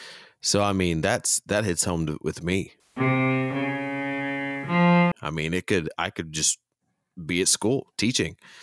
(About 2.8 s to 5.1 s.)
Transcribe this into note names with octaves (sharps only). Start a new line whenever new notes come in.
C3
C#3
F3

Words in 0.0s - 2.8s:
So I mean, that's that hits home to, with me.